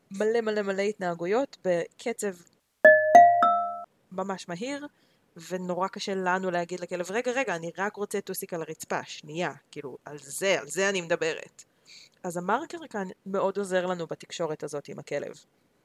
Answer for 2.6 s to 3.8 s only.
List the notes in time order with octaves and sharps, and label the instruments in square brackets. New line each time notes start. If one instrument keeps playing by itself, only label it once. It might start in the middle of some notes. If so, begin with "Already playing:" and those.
[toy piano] D#5
F5
E6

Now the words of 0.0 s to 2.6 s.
מלא מלא מלא התנהגויות בקצב